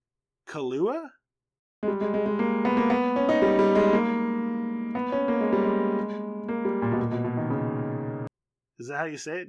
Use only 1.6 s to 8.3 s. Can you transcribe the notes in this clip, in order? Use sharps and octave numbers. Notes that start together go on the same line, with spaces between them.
G#3
G3
G#3
G#3
G#3
A#3
B3
A#3
B3
C#4
D#4
G3
G3
G#3
A#3
B3
C#4
A#3
G#3
G3
G#3
A#3
G3
A#2
B2
A#2
B2
B2
D#3
C#3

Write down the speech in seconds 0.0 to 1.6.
Kaluuya.